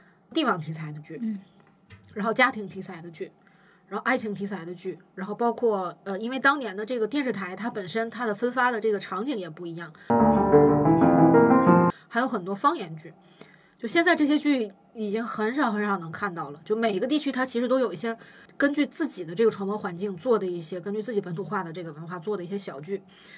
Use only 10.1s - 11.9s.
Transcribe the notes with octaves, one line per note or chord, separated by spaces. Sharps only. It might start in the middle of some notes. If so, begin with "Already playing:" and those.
Already playing: A#2
D2
G3
D3
D3
E3
F2
E3
A#3
C4
F3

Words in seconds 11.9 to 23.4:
还有很多方言剧。就现在这些剧已经很少很少能看到了。就每一个地区它其实都有一些根据自己的这个传播环境做的一些，根据自己本土化的这个文化做的一些小剧，